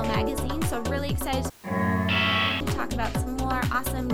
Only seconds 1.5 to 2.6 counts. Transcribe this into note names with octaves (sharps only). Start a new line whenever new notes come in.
F#2 A2
C#4 E5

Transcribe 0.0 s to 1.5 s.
Magazine. So really excited